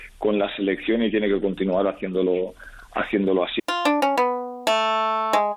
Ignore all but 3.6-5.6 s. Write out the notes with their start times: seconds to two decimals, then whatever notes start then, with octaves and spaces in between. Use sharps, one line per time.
3.68 F4
3.85 D4
4.02 C#4
4.18 B3
4.67 A3
5.33 G#3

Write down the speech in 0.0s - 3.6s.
con la selección y tiene que continuar haciéndolo haciéndolo así.